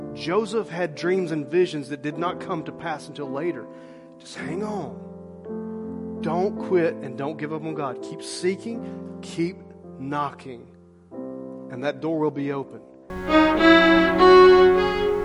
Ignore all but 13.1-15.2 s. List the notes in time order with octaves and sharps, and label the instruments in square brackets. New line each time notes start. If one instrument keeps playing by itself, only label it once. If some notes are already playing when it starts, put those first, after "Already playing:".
Already playing: [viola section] F#3 C#4
D#4
E4
F#4
G#4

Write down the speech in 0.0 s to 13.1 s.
Joseph had dreams and visions that did not come to pass until later. Just hang on. Don't quit and don't give up on God. Keep seeking, keep knocking, and that door will be open.